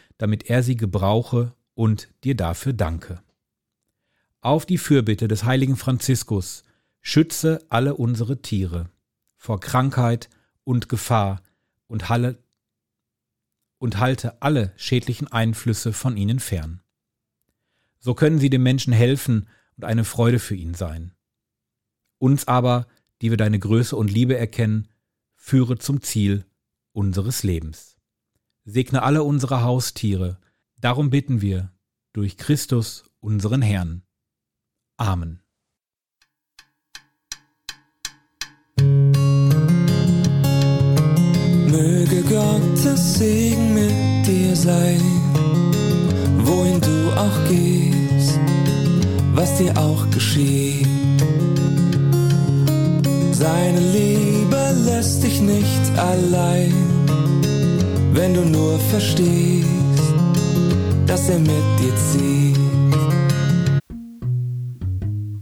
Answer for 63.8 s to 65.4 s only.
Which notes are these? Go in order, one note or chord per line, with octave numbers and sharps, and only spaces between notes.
A#3
B2
F#2
G#2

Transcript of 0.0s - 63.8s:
damit er sie gebrauche und dir dafür danke. Auf die Fürbitte des heiligen Franziskus schütze alle unsere Tiere vor Krankheit und Gefahr und, halle, und halte alle schädlichen Einflüsse von ihnen fern. So können sie dem Menschen helfen und eine Freude für ihn sein. Uns aber, die wir deine Größe und Liebe erkennen, führe zum Ziel unseres Lebens. Segne alle unsere Haustiere, darum bitten wir, durch Christus unseren Herrn. Amen. Möge Gottes Segen mit dir sein, wohin du auch gehst, was dir auch geschieht. Seine Liebe lässt dich nicht allein, wenn du nur verstehst, dass er mit dir zieht.